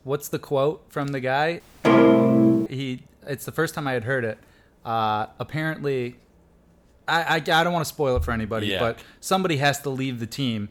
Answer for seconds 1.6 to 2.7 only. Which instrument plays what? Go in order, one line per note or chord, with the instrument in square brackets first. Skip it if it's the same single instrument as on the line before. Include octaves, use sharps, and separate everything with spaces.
[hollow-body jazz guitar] C2 A2 C3 E4 A#4 C6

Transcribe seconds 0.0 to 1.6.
What's the quote from the guy?